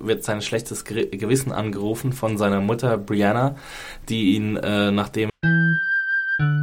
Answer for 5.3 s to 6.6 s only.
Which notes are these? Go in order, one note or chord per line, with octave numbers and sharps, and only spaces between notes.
E3 G6
D3 F#6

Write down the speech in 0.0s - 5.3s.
wird sein schlechtes Ge- Gewissen angerufen von seiner Mutter Brianna, die ihn äh, nachdem